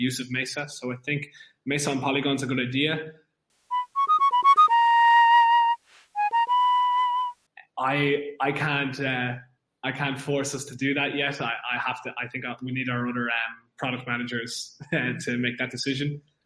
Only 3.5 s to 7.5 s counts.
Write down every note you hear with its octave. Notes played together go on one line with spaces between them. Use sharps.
B5
C#6
D#6
C#6
B5
C#6
D#6
A#5
G#5
A#5
B5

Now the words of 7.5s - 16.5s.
I I can't uh, I can't force us to do that yet. I, I have to. I think we need our other um, product managers to make that decision.